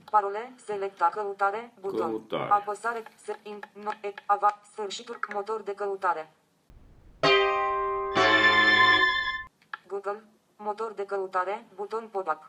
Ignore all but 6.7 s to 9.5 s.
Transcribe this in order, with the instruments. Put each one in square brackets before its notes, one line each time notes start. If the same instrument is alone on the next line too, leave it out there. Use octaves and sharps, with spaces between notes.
[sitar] G4 C5 D#5
[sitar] G#2 F#4 [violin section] C6 A6